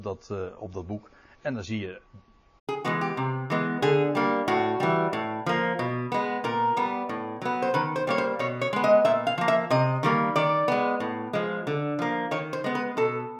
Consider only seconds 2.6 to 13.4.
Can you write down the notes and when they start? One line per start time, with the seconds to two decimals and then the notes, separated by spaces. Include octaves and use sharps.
2.69 G#4
2.85 E3 G#3 B3 F#4
3.01 G4
3.17 C3
3.50 E3 G#3 B3
3.82 D3 G#4
4.15 G3 A#3
4.48 A2 F#4
4.80 E3 G3
5.13 A2
5.46 F3 A#3
5.79 B2
6.12 G#3 B3
6.44 A#2 A#4
6.77 G3 B3
7.09 A2
7.42 F#3 B3
7.62 C5
7.74 D#3 B4
7.96 C5
8.07 G3 A#3 C#5
8.18 C5
8.39 B2 C#5
8.61 C#5
8.73 G#3 B3
8.84 D#5
9.05 A#2 E5
9.27 F5
9.38 F3 A#3
9.48 E5
9.70 C3 D#5
10.03 D#3 G3 A#3
10.36 D#3 D5
10.68 G#3 B3
11.00 A2
11.33 F3 G#3
11.67 D3
11.99 F3 A#3
12.31 D#3 C#5
12.53 C5
12.64 G#3 B3
12.75 B4
12.97 B2 A4